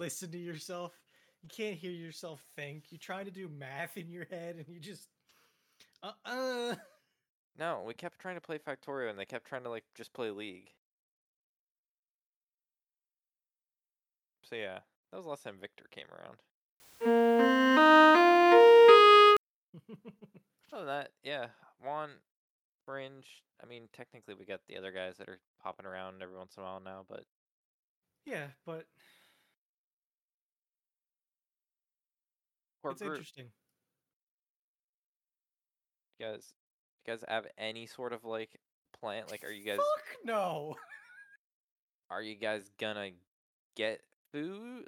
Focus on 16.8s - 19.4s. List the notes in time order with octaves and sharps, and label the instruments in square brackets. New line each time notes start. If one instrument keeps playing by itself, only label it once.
[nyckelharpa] A#3
C4
D#4
F4
A#4
G#4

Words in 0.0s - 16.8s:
listen to yourself. You can't hear yourself think. You're trying to do math in your head and you just uh uh No, we kept trying to play Factorio and they kept trying to like just play League. So yeah, that was the last time Victor came around.